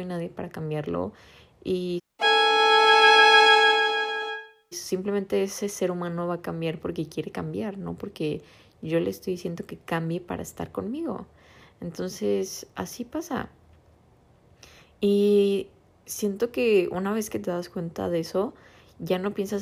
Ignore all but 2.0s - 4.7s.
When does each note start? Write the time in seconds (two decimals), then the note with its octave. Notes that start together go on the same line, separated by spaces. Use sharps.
2.22 A4 G#5